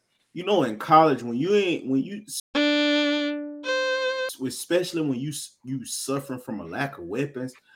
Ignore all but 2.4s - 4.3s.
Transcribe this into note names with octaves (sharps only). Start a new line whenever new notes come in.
D4
C5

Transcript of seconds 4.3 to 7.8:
especially when you you suffering from a lack of weapons,